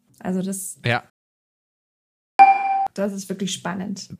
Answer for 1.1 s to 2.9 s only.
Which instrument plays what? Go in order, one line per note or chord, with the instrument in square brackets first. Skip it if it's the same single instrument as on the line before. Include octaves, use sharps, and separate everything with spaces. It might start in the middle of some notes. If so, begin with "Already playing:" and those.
[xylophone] G5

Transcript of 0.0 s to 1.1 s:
Also das, Ja.